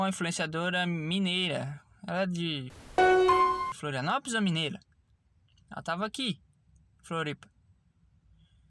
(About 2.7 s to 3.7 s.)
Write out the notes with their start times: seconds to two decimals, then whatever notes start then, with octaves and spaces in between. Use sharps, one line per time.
2.98 F#4
3.28 C6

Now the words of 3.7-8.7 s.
Florianópolis ou mineira? Ela tava aqui, Floripa.